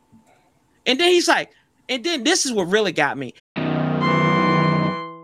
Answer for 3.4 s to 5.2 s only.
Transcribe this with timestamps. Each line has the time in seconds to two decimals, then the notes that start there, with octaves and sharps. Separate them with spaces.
3.57 F#2 B2 D#3
4.01 E3 C6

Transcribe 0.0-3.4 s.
And then he's like, and then this is what really got me.